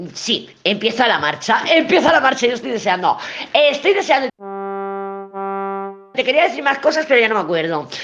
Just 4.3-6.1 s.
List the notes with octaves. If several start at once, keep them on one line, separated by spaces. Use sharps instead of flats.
G3
G3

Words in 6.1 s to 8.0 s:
Te quería decir más cosas, pero ya no me acuerdo.